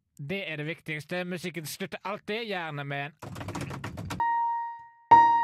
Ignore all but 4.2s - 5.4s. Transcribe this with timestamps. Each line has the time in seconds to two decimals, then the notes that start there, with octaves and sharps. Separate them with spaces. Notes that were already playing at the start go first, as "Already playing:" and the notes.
Already playing: A#5
5.11 A#5